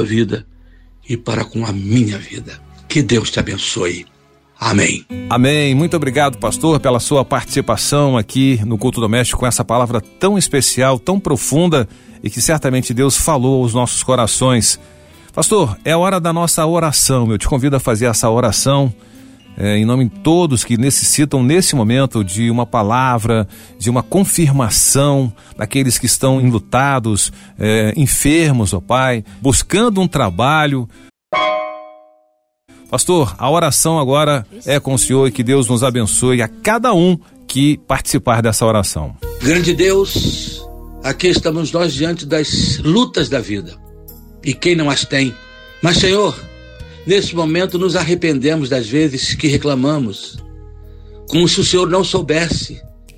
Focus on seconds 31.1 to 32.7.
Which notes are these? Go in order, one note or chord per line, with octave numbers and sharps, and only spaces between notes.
D#5 F#5 C6 C#6